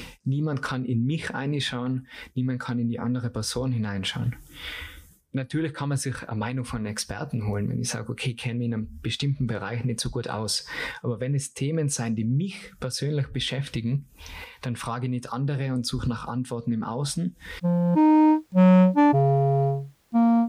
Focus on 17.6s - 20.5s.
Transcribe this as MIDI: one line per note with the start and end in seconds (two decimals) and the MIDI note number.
17.63 17.93 53
17.96 18.34 63
18.55 18.88 54
18.96 19.11 62
19.14 19.86 49
20.14 20.43 58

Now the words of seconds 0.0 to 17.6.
Niemand kann in mich einschauen, niemand kann in die andere Person hineinschauen. Natürlich kann man sich eine Meinung von Experten holen, wenn ich sage, okay, ich kenne mich in einem bestimmten Bereich nicht so gut aus. Aber wenn es Themen sein, die mich persönlich beschäftigen, dann frage ich nicht andere und suche nach Antworten im Außen,